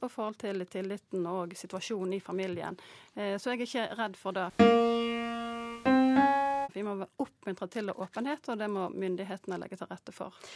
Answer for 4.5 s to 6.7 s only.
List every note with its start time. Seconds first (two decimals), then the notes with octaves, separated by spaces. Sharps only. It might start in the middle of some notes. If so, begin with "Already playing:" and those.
4.59 A#3
5.85 C4
6.16 C#4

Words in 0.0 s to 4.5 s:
og i forhold til tilliten og situasjonen i familien. Så jeg er ikke redd for det.